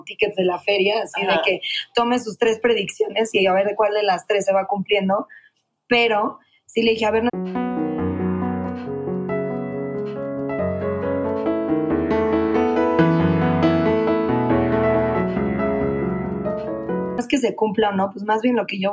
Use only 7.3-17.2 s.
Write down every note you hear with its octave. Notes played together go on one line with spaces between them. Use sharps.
F#3
B3
D#3
F#2
F#3
B3
B3
C#3
F#3
C#3 E5
B3
C#3
G#3
C#4
C#3
E5
F#2 D#5
G#3 C#5
C#4 B4
A3
E4
D#3
E2
A3
E4
B3 A4
E4 B4
E3 B4
F#2
B3
E4
A3
E4
B2
E2 C#5
A3
E5
E4
F#3 E5
C#2
C#3 E5
C#2
F#3
C#2
A3 D#5
E4 C#5
F#3 B4